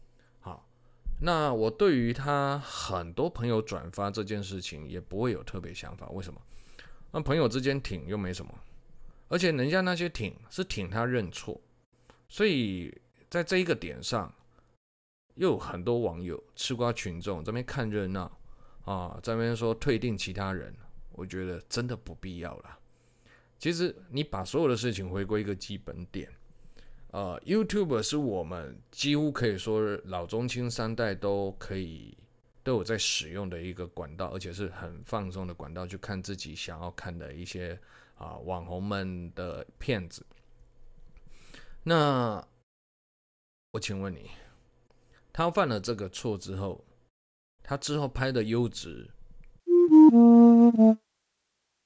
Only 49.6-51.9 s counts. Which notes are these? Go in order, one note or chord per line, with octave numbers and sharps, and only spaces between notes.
F4
D#4
A#3
A#3
A3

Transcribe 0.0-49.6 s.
好，那我对于他很多朋友转发这件事情也不会有特别想法，为什么？那朋友之间挺又没什么，而且人家那些挺是挺他认错，所以。在这一个点上，又有很多网友吃瓜群众在那边看热闹啊，在那边说退订其他人，我觉得真的不必要了。其实你把所有的事情回归一个基本点，呃，YouTube 是我们几乎可以说老中青三代都可以 都有在使用的一个管道，而且是很放松的管道，去看自己想要看的一些啊网红们的片子。那。我请问你，他犯了这个错之后，他之后拍的优质，